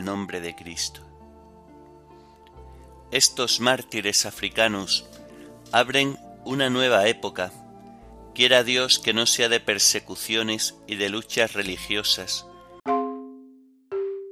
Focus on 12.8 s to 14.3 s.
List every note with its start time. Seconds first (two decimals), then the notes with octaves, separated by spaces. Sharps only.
12.86 C4 G#4 F5 C6
13.92 G4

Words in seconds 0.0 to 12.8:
nombre de Cristo. Estos mártires africanos abren una nueva época, quiera Dios que no sea de persecuciones y de luchas religiosas,